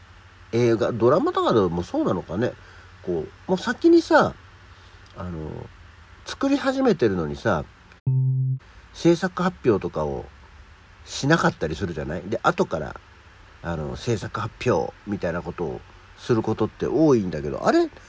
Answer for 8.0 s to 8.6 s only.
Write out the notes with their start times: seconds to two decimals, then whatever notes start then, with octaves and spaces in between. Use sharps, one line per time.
8.07 C3